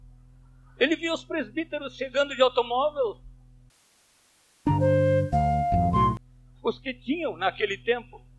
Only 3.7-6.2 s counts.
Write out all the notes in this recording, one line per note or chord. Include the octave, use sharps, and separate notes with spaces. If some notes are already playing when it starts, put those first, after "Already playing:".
G2 D3 D4 A#5
C5
D2 F5
G#1 F2
B1 A2 F#3 C6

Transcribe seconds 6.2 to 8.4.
os que tinham naquele tempo.